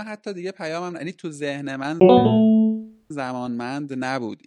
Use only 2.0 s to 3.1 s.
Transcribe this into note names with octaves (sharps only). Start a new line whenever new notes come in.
F#3
B3
A#2
A3